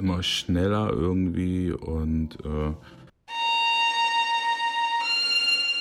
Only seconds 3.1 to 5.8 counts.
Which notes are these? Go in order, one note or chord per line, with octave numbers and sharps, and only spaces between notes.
A#5
F6